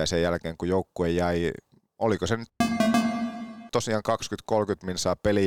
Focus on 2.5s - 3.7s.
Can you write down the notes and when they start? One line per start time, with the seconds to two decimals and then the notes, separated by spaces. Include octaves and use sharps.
2.60 A#3
2.80 A3
2.94 A#3